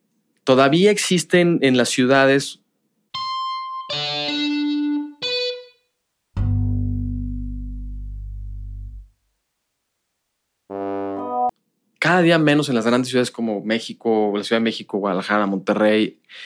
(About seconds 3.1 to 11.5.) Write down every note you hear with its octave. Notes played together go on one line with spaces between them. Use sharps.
C6
A4 D5
D4
B4
G1 B3
G2
B3 D#5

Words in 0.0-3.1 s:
todavía existen en las ciudades,